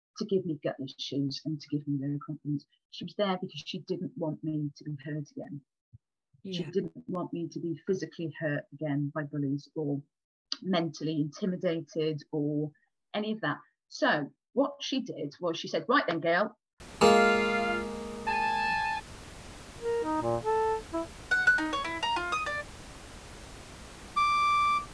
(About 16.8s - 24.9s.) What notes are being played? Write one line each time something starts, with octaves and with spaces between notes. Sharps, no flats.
G#3 A#3 F4 F5
G#5 A5
A#4
D#4
A#2
A4
E4
F#5
F#6
D#4
C#5
E4
A#5
F4
D#6
D5
D6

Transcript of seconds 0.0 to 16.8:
to give me gut issues and to give me low confidence. She was there because she didn't want me to be hurt again. Yeah. She didn't want me to be physically hurt again by bullies or mentally intimidated or any of that. So what she did was she said, right then, Gail,